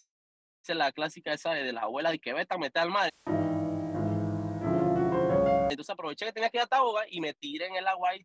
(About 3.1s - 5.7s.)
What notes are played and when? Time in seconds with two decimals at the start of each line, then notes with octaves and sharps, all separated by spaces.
3.27 G#1 G2 E3 G3 D#4
3.94 G#1 G#2 E3
4.61 E1 D2 C#3 F3 E4
4.79 F4
4.96 F#4
5.12 C5
5.29 C#2 C#3 F#3 C#5
5.46 F5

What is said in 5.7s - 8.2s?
Entonces aproveché que tenía que ir a Taboga y me tiré en el agua y